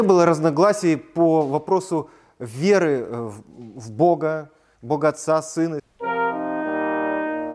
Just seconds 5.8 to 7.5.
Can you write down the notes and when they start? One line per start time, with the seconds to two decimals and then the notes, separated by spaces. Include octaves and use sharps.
6.02 C3 F3 A#4
6.33 D#4
6.63 A#2 G3
7.24 A#2